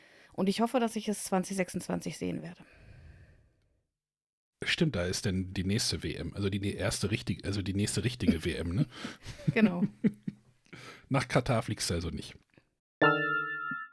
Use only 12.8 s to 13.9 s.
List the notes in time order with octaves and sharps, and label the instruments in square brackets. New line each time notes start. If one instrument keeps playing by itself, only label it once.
[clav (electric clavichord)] D3 D#3 [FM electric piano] E6 F6 A6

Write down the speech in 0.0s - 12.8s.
Und ich hoffe, dass ich es 2026 sehen werde. Stimmt, da ist denn die nächste WM, also die erste richtige, also die nächste richtige WM, ne? Genau. Nach Katar fliegst du also nicht.